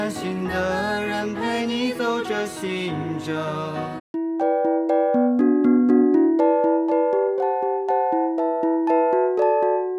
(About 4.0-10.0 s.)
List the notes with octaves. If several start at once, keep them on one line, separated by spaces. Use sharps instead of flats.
E4
B4 D5 G5
E4
B4 D5 G5
B3
D4 F#4
B3
D4 F#4
E4
B4 D5 A5
E4
B4 D5 A5
G4
C5 F#5 A5
G4
C5 F#5 A5
E4
B4 E5 A5
E4
B4 E5 A5
F#4
A4 D5 A5
F#4